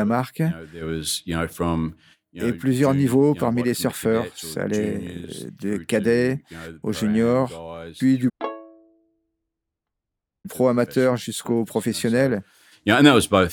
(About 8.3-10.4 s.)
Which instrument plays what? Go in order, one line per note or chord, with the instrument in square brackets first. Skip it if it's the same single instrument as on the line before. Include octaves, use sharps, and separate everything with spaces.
[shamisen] E4 A4 C#5